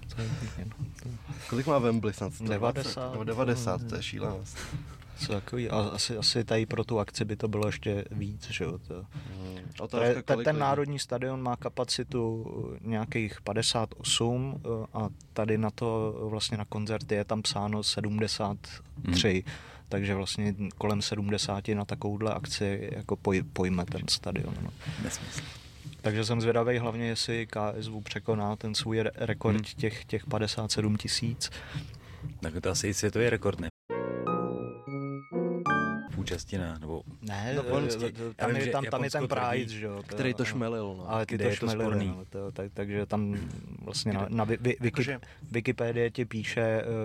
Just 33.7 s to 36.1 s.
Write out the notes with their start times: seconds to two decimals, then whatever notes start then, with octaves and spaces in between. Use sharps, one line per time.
33.90 B1 A#4 C5 C#5
34.27 F3 G#4 B4 D#6
34.56 A#2
34.87 C#3 C#7
35.32 F3 A#3 B3 F#4
35.66 F#2 D3 A3 C#4 D4 G#5 D6 G6